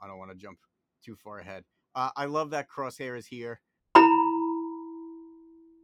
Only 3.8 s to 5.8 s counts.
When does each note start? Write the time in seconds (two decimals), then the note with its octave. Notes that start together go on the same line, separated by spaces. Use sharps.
3.95 E4 A#5 B5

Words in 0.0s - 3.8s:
I don't want to jump too far ahead. Uh, I love that Crosshair is here,